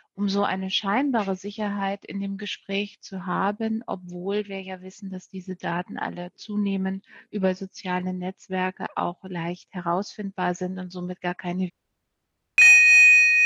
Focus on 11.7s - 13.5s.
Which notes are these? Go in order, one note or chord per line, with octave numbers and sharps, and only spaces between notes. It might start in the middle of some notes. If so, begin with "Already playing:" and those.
A#6 D#7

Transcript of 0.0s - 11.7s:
um so eine scheinbare Sicherheit in dem Gespräch zu haben, obwohl wir ja wissen, dass diese Daten alle zunehmend über soziale Netzwerke auch leicht herausfindbar sind und somit gar keine